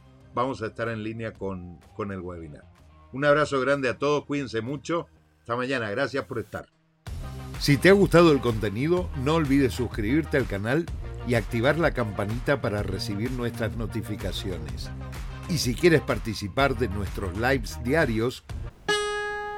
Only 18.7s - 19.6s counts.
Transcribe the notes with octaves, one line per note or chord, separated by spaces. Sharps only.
G#4